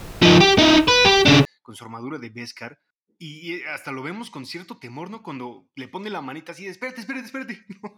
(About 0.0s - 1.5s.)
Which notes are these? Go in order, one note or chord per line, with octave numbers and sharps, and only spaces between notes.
F3 D#4
G4
D#4 E4
B4
G4
C#3 D4